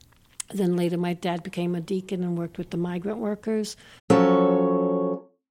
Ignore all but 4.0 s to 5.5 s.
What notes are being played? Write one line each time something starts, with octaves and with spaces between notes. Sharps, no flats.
F3 F#3 C#4 A4 C#5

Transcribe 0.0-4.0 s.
then later, my dad became a deacon and worked with the migrant workers.